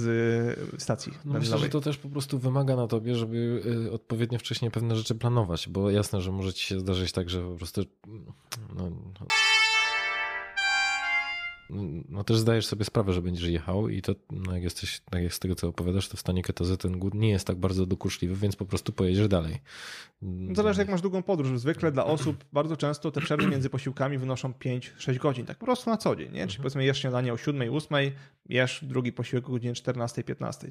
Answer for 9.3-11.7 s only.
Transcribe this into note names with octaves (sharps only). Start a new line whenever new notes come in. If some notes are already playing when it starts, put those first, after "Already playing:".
Already playing: C#4 E4 G4 A4
G3 A#3 E4 G4
C#4 F4 G5
F5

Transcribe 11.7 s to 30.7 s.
no też zdajesz sobie sprawę, że będziesz jechał i to no jak jesteś, tak jak z tego co opowiadasz, to w stanie ketozy ten głód nie jest tak bardzo dokuczliwy, więc po prostu pojedziesz dalej. Zależy jak masz długą podróż. Zwykle dla osób bardzo często te przerwy między posiłkami wynoszą 5-6 godzin, tak po prostu na co dzień, nie? Czyli mhm. powiedzmy jesz śniadanie o 7, 8, jesz drugi posiłek o godzinie 14-15.